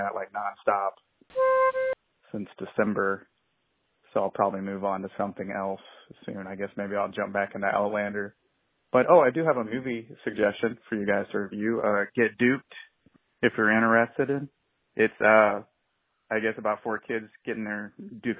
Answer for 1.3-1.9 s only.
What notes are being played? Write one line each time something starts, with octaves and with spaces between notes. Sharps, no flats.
C5
C5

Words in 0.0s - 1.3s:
that like nonstop